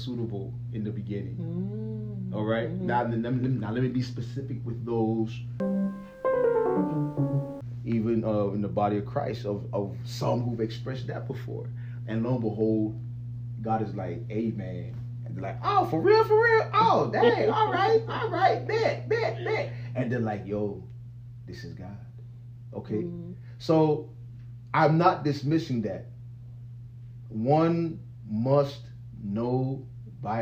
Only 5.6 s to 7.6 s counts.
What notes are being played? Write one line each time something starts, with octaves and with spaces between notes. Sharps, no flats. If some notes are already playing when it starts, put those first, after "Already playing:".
Already playing: G3 C5
C5
B4
A#4
A4
F#4
F#3 D4
D#3
D3
C#3 C#4
C#3